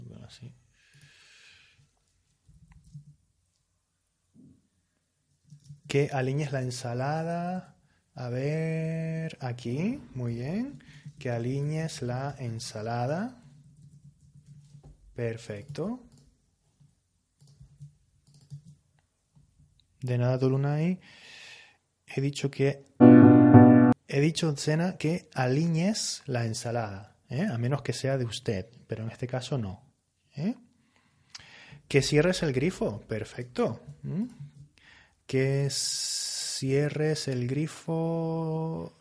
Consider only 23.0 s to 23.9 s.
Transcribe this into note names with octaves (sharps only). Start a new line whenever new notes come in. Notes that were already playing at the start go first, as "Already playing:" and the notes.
Already playing: B2 D4 F4
B2
B2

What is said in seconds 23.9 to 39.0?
he dicho Sena que alinees la ensalada, ¿eh? a menos que sea de usted, pero en este caso no. ¿eh? Que cierres el grifo, perfecto. Que cierres el grifo.